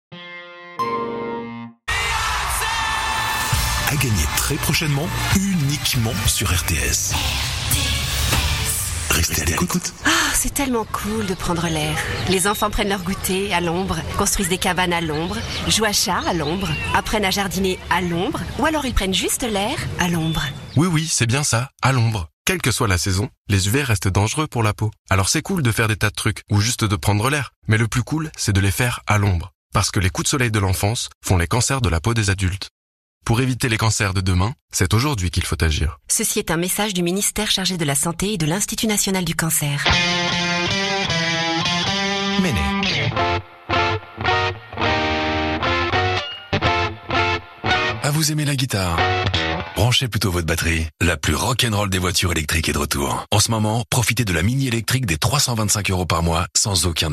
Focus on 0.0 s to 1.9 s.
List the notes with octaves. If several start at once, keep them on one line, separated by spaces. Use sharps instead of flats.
F3
G#1 C#2 A#2 A#4 C6